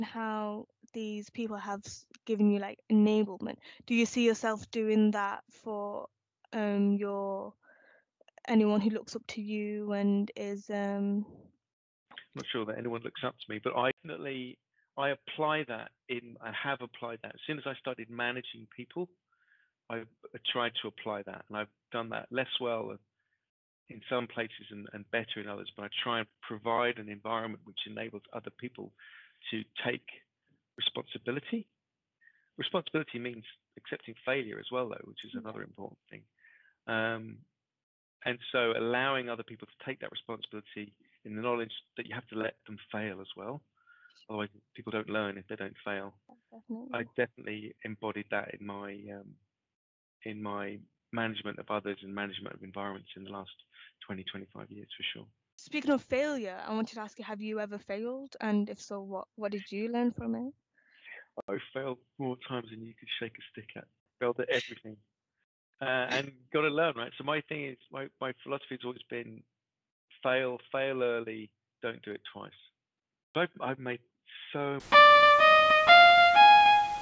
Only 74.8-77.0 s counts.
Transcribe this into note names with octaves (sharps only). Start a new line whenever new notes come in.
D5
D#5
F5
G#5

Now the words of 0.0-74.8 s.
how these people have given you like enablement. Do you see yourself doing that for um, your anyone who looks up to you and is? Um... I'm not sure that anyone looks up to me, but I definitely I apply that in. I have applied that as soon as I started managing people. I tried to apply that, and I've done that less well in some places and, and better in others, but I try and provide an environment which enables other people to take responsibility. Responsibility means accepting failure as well, though, which is another important thing. Um, and so allowing other people to take that responsibility in the knowledge that you have to let them fail as well. Otherwise, people don't learn if they don't fail. Definitely. I definitely embodied that in my um, in my management of others and management of environments in the last 20, 25 years for sure. Speaking of failure, I wanted to ask you, have you ever failed? And if so, what, what did you learn from it? I failed more times than you could shake a stick at. Failed at everything. Uh, and got to learn, right? So my thing is, my, my philosophy has always been fail, fail early, don't do it twice. I've, I've made so